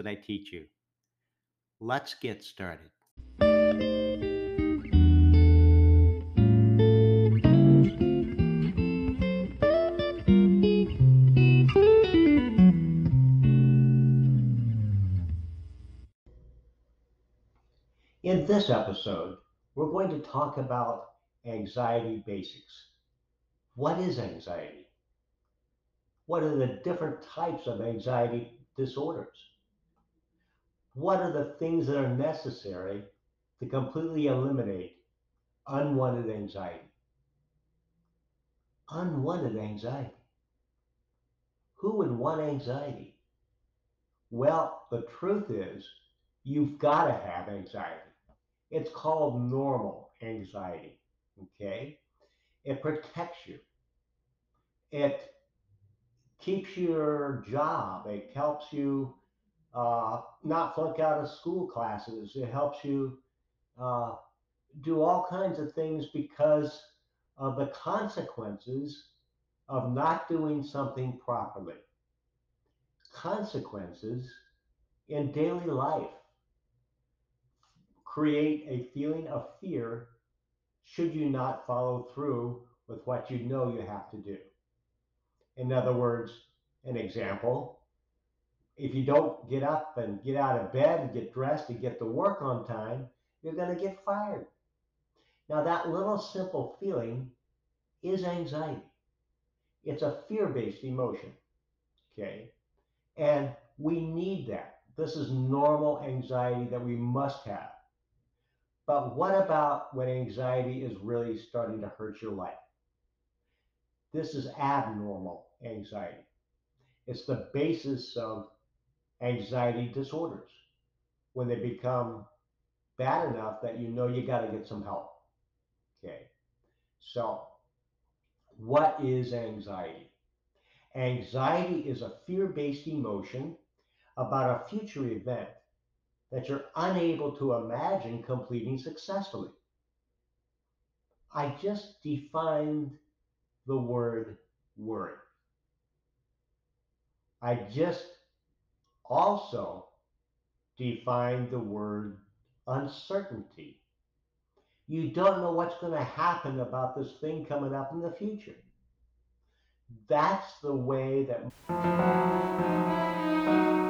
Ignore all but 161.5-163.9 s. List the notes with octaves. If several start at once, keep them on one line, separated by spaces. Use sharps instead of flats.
F3 E4
F3
F#3
F3 D#4
E4
D#4
F#3